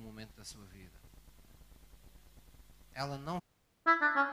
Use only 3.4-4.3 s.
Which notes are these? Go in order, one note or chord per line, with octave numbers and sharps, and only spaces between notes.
E4
D4
C#4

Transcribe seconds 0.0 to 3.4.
momento da sua vida. Ela não